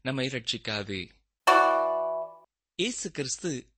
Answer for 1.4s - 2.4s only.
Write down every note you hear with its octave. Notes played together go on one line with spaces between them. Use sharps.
E3 F#4 D5